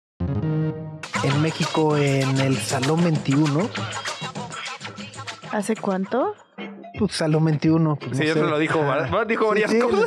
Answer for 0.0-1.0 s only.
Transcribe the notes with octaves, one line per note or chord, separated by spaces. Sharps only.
F2
C#3
G#2
D#3